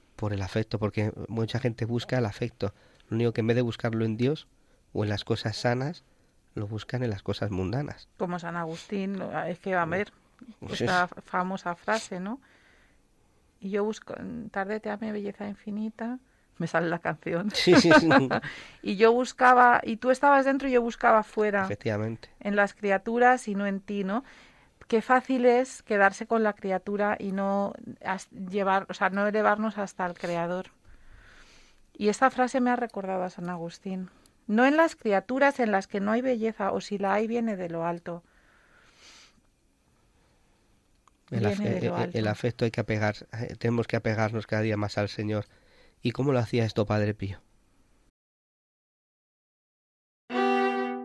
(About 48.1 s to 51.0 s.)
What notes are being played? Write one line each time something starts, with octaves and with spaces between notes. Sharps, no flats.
B3 G4